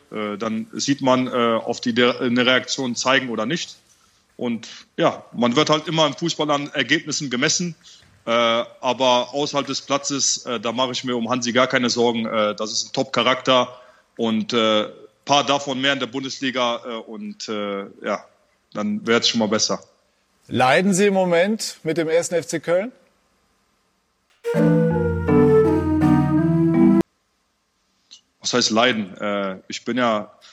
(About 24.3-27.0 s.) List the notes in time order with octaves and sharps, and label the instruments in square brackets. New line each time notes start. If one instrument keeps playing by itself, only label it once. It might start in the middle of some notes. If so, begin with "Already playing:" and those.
[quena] A#4
[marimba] E3 A3 D4 [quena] B4 D5
[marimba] F2 [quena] B4
[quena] A#4
[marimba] D3 F#3 B3 D4 [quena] A4
[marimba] F2 [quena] D#4 E4
[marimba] D3 F#3 B3 D4 [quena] D#4
[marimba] E3 [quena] E4
[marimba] G3 B3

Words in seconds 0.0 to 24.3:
Dann sieht man, ob die eine Reaktion zeigen oder nicht. Und ja, man wird halt immer im Fußball an Ergebnissen gemessen. Äh, aber außerhalb des Platzes, äh, da mache ich mir um Hansi gar keine Sorgen. Äh, das ist ein Top-Charakter und äh, paar davon mehr in der Bundesliga. Äh, und äh, ja, dann wäre es schon mal besser. Leiden Sie im Moment mit dem ersten FC Köln?